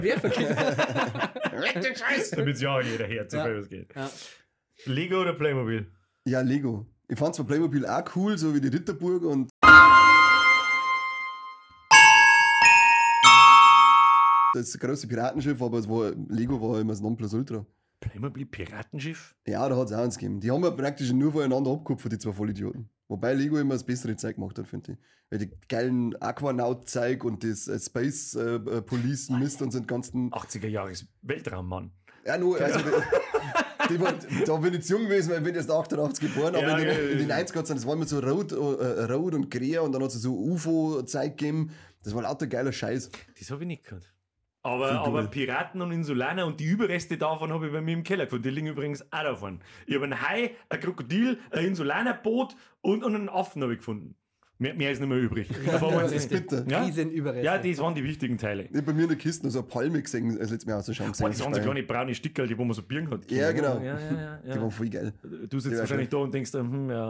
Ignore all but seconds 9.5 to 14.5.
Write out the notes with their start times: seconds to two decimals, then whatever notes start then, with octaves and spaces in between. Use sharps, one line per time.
9.63 C6 D#6 F6
11.91 A5 A#5 C6 G#6 C#7 F7
12.62 A#5 A#6 D#7
13.23 A#5 C#6 D#6 E6 C#7 G7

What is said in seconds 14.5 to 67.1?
das große Piratenschiff, aber es war, Lego war immer das Nonplusultra. Playmobil Piratenschiff? Ja, da hat es auch eins gegeben. Die haben ja praktisch nur voneinander abgekupfert, die zwei Vollidioten. Wobei Lego immer das bessere Zeug gemacht hat, finde ich. Weil die geilen Aquanaut-Zeug und das äh, Space äh, äh, Police Mist und so den ganzen. 80er Jahres Weltraummann. Ja, nur, also, die, die da bin ich jung gewesen, weil ich bin erst 88 geboren, aber Ja, in, den, ja, in den ja. 90er hat's dann, das war immer so rot, äh, rot und grä und dann hat es so UFO-Zeug gegeben. Das war lauter geiler Scheiß. Das habe ich nicht gehört. Aber, aber. Piraten und Insulaner und die Überreste davon habe ich bei mir im Keller gefunden. Die liegen übrigens auch davon. Ich habe einen Hai, ein Krokodil, ein Insulanerboot und, und einen Affen habe ich gefunden. Mehr, mehr ist nicht mehr übrig. Waren sie- das ist bitter. Ja? Riesenüberreste. ja, das waren die wichtigen Teile. Ich hab bei mir in der Kiste noch so eine Palme gesehen, als letztes Mal aus der Chance Boah, das waren so kleine braune Stickerl, die wo man so Birnen hat. Ja, genau. Ja, ja, ja, Die ja. waren voll geil. Du sitzt Die wahrscheinlich da und denkst, hm, ja.